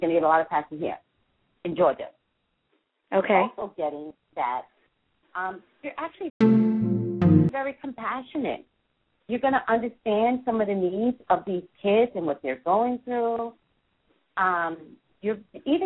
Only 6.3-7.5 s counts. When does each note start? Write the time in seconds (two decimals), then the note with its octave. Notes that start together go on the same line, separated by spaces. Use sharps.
6.40 C3 G3 A3 C4 F4
6.80 A#2 G3 C4 F4
7.21 G2 D#3 F3 A#3 D#4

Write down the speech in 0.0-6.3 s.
going to get a lot of passion here in Georgia. Okay. Also getting that um, you're actually